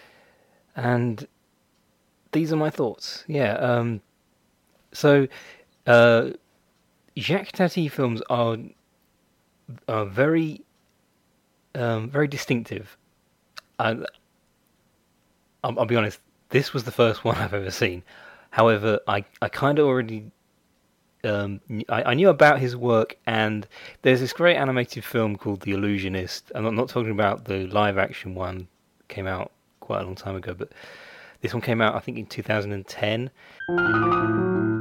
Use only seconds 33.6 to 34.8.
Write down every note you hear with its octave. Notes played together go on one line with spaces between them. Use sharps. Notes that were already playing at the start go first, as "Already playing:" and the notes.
Already playing: G6
F3
F6
A2 F#6
D#6
F3 D6
D#6
A2
F#3
A2